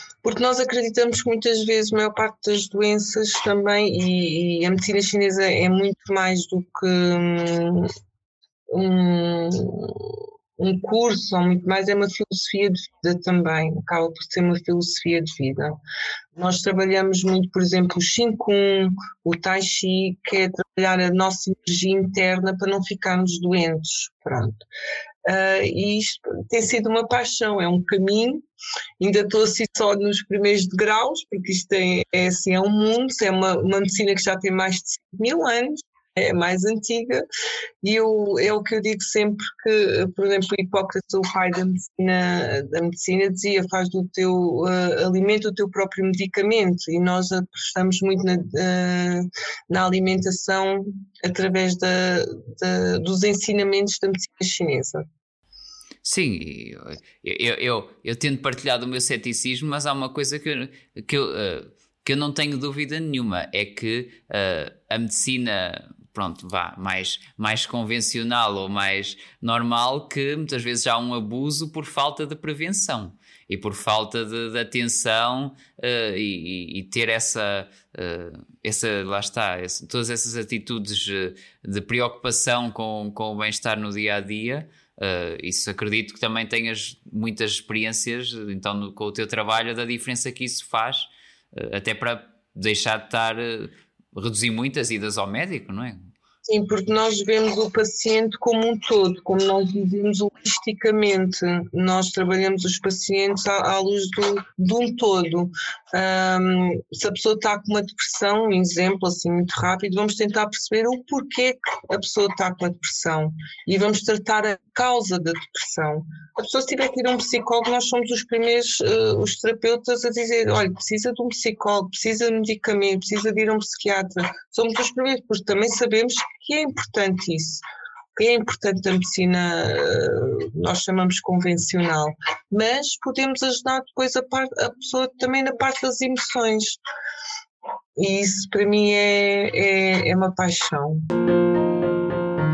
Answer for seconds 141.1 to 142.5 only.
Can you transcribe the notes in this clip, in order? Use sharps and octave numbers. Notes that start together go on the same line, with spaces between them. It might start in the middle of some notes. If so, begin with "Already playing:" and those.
Already playing: F3 A#3
F3
D#4
F3
F3
D#3